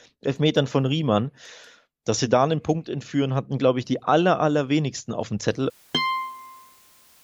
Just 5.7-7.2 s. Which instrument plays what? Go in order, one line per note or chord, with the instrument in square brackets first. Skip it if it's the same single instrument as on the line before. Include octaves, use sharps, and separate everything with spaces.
[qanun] C6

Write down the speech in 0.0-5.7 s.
Elfmetern von Riemann. Dass sie da einen Punkt entführen, hatten, glaube ich, die aller, allerwenigsten auf dem Zettel.